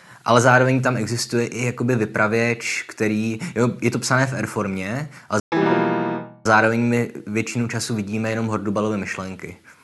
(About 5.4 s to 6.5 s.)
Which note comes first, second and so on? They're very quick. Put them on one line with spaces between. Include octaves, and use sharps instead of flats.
E3 G3 B2 A#3 F3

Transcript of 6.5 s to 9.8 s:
zároveň my většinu času vidíme jenom Hordubalové myšlenky.